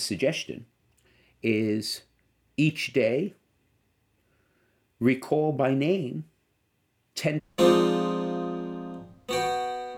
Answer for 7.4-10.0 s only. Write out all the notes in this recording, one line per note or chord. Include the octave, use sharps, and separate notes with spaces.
F3 G#3 C4 D4 D#4 F4
B3 F#4 G5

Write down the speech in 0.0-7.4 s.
a suggestion, is each day recall by name 10